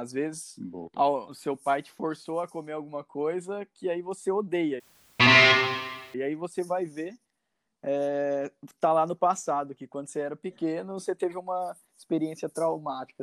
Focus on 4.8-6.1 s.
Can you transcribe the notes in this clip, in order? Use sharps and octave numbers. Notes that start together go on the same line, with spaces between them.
B2
C3